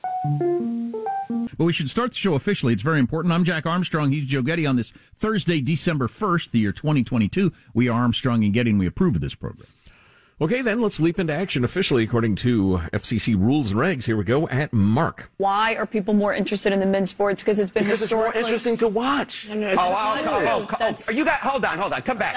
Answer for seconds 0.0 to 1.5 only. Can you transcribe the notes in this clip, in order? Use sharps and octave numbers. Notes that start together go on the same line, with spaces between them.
F#5
D3
F4
A#3
A4
G5
A#3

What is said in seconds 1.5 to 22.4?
But we should start the show officially. It's very important. I'm Jack Armstrong. He's Joe Getty on this Thursday, December 1st, the year 2022. We are Armstrong and Getty, and we approve of this program. Okay, then let's leap into action officially according to FCC rules and regs. Here we go at Mark. Why are people more interested in the men's sports? Because it's been because it's more interesting to watch. No, no, oh, oh, oh, oh, oh, you got? Hold on, hold on. Come back.